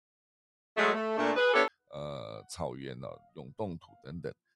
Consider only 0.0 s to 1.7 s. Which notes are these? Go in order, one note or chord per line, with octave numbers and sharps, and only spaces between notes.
F#3 G#3 A3
A3
A#2 A3 D4
G#4 B4
B3 D4 E4 G4 A4 C#5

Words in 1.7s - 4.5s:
呃草原哦、永冻土等等。